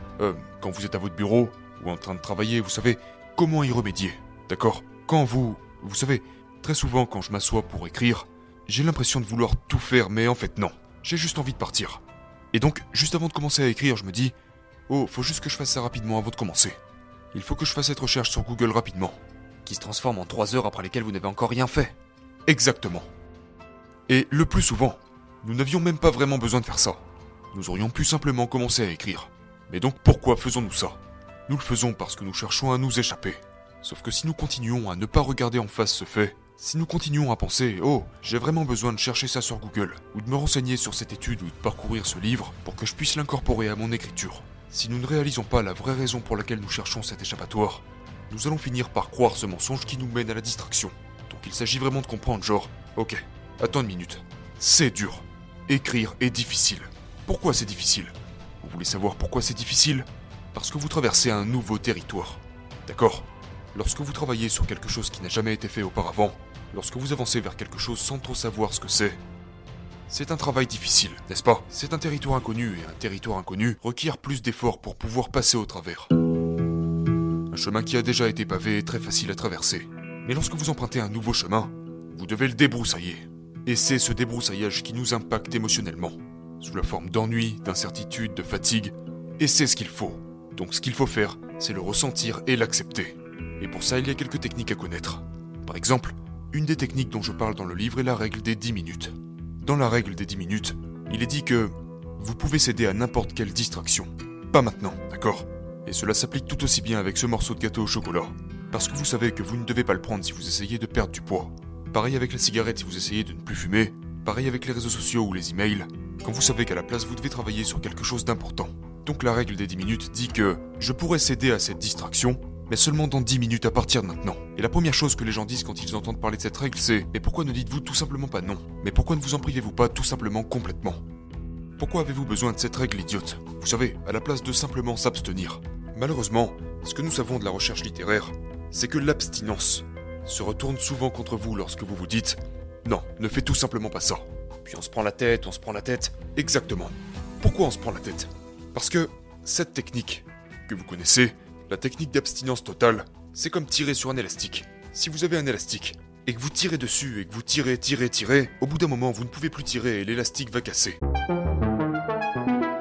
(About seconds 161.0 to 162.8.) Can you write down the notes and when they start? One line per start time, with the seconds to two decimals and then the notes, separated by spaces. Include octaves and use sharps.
161.01 C#2
161.15 G5
161.29 F3
161.45 D#2
161.61 A2
161.79 D#3
161.94 F5
162.08 A3
162.21 G#5
162.35 B2
162.47 B3
162.61 E4